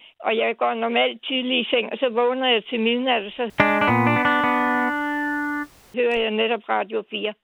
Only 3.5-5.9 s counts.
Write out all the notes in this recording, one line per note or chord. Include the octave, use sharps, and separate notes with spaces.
G#3 D4
D4
A#2 B3
D4
B3
D4
B3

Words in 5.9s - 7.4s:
hører jeg netop Radio 4.